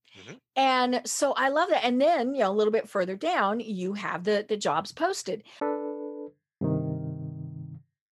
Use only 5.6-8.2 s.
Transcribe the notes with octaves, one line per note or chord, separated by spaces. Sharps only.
D4 A4 B4
G2 C3 D#3